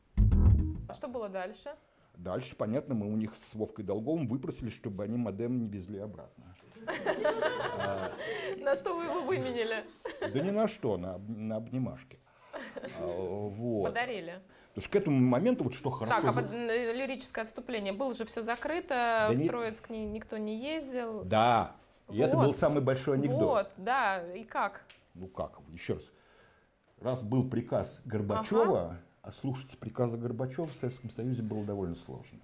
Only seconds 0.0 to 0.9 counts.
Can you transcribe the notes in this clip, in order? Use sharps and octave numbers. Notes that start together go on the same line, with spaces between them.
G#1 F2
D#1
D2 G2
E2 D#4
A1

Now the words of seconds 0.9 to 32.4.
А что было дальше? Дальше, понятно, мы у них с Вовкой Долговым выпросили, чтобы они модем не везли обратно. На что вы его выменили? Да ни на что, на, обнимашки. А, вот. Подарили. Потому что к этому моменту вот что хорошо. Так, а под, лирическое отступление. Было же все закрыто, да в не... Троицк ни, никто не ездил. Да, и вот. это был самый большой анекдот. Вот, да, и как? Ну как, еще раз. Раз был приказ Горбачева, ага а слушать приказа Горбачева в Советском Союзе было довольно сложно.